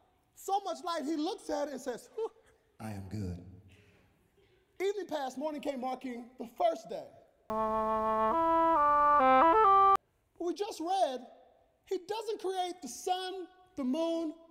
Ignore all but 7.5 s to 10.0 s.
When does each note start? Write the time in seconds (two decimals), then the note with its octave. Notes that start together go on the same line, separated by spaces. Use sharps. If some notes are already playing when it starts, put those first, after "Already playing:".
Already playing: A3
8.32 E4
8.76 D4
9.20 C4
9.42 E4
9.53 A4
9.64 G4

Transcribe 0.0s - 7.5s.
So much light, he looks at it and says, I am good. Evening passed, morning came, marking the first day.